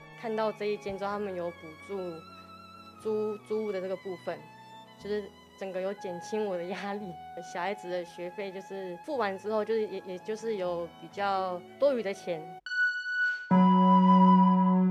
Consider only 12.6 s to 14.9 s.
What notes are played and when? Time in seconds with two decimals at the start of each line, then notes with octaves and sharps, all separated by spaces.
12.66 F#6
13.51 F#3 B5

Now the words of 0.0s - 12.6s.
看到这一间之后，他们有补助。租租屋的这个部分，就是整个有减轻我的压力。小孩子的学费就是付完之后，就是也也就是有比较多余的钱。